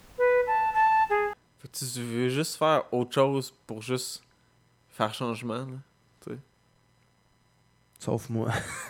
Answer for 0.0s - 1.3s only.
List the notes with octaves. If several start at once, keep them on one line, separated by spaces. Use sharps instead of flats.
B4
A5
A5
G#4